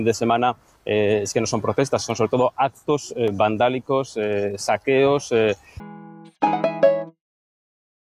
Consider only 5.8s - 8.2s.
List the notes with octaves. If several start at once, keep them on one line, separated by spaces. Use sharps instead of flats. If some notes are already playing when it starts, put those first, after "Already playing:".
Already playing: E3 G#3
E3 G#3 D#4 G#5
F#5
E5 G#5
C#5 E5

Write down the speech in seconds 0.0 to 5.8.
de semana, eh, es que no son protestas, son sobre todo actos eh, vandálicos, saqueos.